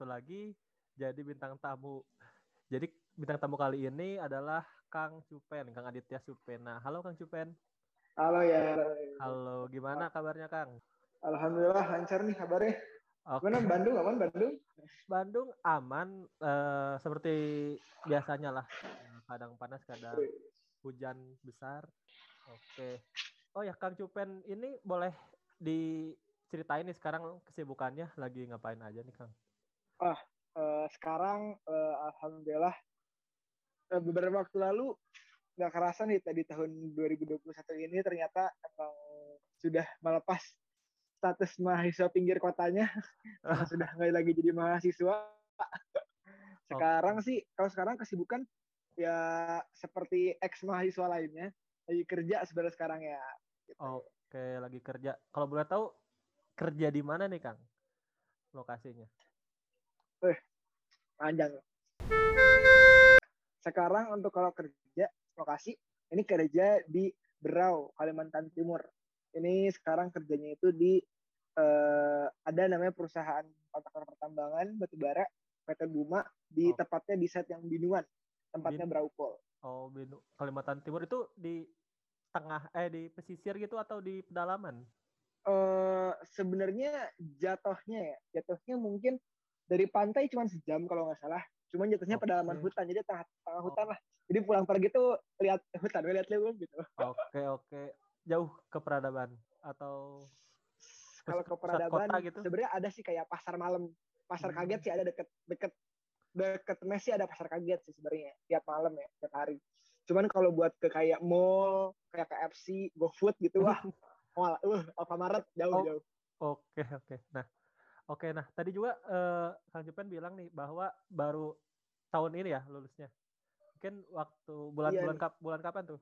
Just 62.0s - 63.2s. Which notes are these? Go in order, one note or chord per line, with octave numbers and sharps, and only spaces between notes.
A4
C5
C5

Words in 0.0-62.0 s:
lagi jadi bintang tamu. Jadi bintang tamu kali ini adalah Kang Cupen, Kang Aditya Supena. Halo Kang Cupen. Halo ya. Halo, gimana kabarnya Kang? Alhamdulillah lancar nih kabarnya. Oke. Gimana Bandung aman Bandung? Bandung aman eh, seperti biasanya lah. Kadang panas, kadang hujan besar. Oke. Oh ya Kang Cupen ini boleh diceritain nih sekarang kesibukannya lagi ngapain aja nih Kang? Eh, sekarang eh, alhamdulillah eh, beberapa waktu lalu nggak kerasa nih tadi tahun 2021 ini ternyata emang sudah melepas status mahasiswa pinggir kotanya sudah nggak lagi jadi mahasiswa. Sekarang sih kalau sekarang kesibukan ya seperti ex mahasiswa lainnya lagi kerja sebenarnya sekarang ya. Gitu. Oke, lagi kerja. Kalau boleh tahu kerja di mana nih Kang? Lokasinya? Panjang.